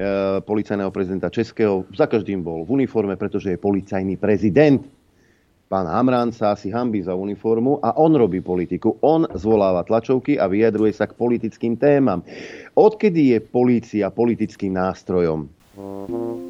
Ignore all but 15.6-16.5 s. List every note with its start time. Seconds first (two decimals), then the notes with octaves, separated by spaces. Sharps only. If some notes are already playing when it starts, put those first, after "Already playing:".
15.76 G2
16.09 A#2 C4 F4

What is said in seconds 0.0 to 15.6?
policajného prezidenta Českého. Za každým bol v uniforme, pretože je policajný prezident. Pán Hamran sa asi hambí za uniformu a on robí politiku. On zvoláva tlačovky a vyjadruje sa k politickým témam. Odkedy je polícia politickým nástrojom?